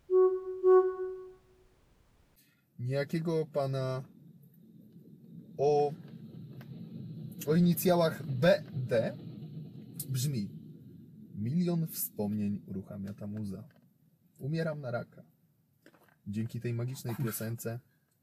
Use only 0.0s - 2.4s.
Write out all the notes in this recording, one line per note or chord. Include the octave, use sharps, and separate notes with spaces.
F#4
F#4